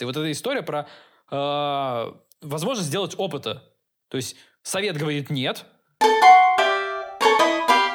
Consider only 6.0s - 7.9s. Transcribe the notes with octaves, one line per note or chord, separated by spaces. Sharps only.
A4 A5
F#4 C6
G4 D5 E5 F5
A4 C5 C#5 A#5
E4 D#5
G4 F5 B5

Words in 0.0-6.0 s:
Вот эта история про э, возможность сделать опыта. То есть совет говорит нет,